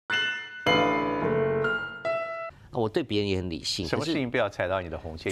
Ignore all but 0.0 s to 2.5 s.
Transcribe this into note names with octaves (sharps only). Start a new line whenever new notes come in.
F#6 A6 C7 E7 F#7
A1 D3 B4 F5 C7 F#7
F#1 A3
F6
E5